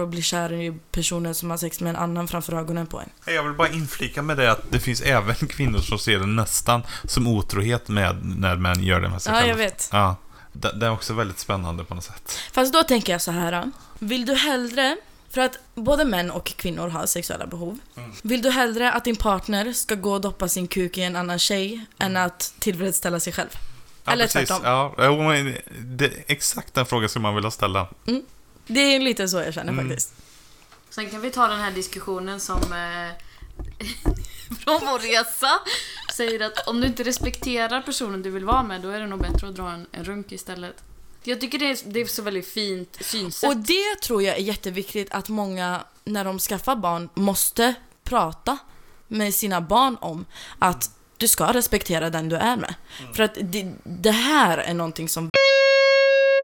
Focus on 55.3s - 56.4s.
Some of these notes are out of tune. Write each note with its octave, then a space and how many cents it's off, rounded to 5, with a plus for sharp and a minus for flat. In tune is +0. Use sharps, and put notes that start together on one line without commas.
C#5 -30